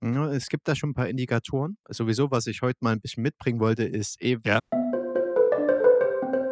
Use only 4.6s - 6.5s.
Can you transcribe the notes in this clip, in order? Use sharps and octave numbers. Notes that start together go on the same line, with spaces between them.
B3 E5
F4 C5
F4 C5
A4 B4
D5
D4
C5
A4 B4
G4 C5
C4
C5